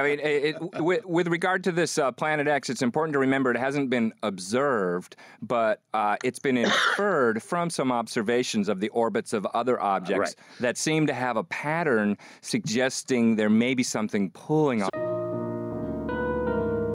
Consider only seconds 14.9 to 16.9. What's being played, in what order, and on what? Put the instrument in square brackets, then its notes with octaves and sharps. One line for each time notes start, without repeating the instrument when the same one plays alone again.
[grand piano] A#2 F3 A#3 D4 [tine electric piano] D#5
[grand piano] A#2 F3 A#3 D4
D2 C#3 F3 A#3 D#4
[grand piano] D2 C#3 F3 A#3 D#4 [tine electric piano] B4
[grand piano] G#2 E3 A3 D4 [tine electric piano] A#4